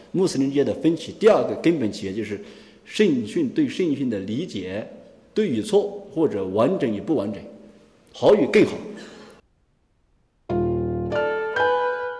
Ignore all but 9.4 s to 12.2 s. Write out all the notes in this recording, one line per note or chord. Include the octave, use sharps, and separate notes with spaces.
D#1 F4
A4 D5 F6
B4 G#5 G6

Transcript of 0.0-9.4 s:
穆斯林之间的分歧，第二个根本起源就是圣训对圣训的理解对与错，或者完整与不完整，好与更好。